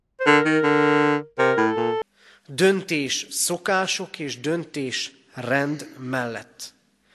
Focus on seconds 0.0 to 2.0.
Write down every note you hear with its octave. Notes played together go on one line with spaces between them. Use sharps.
C5
D3 A#4
D#3
D3
C3 A#4
A2
A4
A#2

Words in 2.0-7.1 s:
döntés szokások és döntés rend mellett.